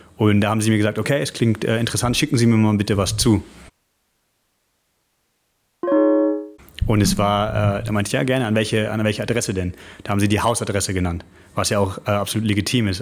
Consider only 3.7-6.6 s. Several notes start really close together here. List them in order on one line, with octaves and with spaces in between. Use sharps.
F4 C#5 D#4 G#4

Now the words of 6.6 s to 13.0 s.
Und es war, äh, da meinte ich, ja gerne, an welche, an welche Adresse denn? Da haben sie die Hausadresse genannt was ja auch äh, absolut legitim ist.